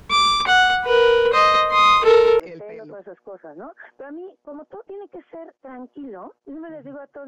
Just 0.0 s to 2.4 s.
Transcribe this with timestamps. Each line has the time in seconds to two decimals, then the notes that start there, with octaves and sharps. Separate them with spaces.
0.11 D6
0.47 F#5
0.85 A#4 B4
1.33 C5 D#5
1.71 C6 D#6
2.04 A4 A#4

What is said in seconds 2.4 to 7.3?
de pelo, todas esas cosas, ¿no? Pero a mí, como todo tiene que ser tranquilo, yo me les digo a todos